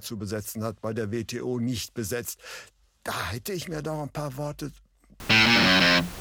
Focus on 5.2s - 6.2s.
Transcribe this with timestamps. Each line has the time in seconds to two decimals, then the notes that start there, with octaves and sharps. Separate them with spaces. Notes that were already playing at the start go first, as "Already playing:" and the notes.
5.30 A2
5.46 A#2
5.56 G2
5.63 F#2
5.80 F2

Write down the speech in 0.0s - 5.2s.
zu besetzen hat, bei der WTO nicht besetzt. Da hätte ich mir doch ein paar Worte